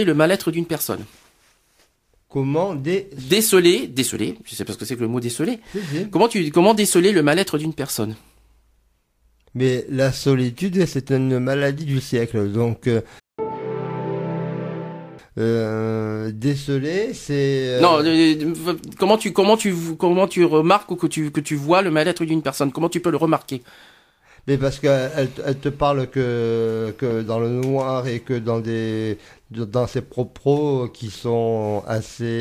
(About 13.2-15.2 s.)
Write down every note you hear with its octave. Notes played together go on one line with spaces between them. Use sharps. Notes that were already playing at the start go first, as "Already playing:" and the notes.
C3 E3 G3 A4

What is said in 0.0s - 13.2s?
le mal-être d'une personne. Comment. Déceler, déceler. Je sais pas ce que c'est que le mot déceler. Comment tu, comment déceler le mal-être d'une personne? Mais la solitude, c'est une maladie du siècle. Donc, euh,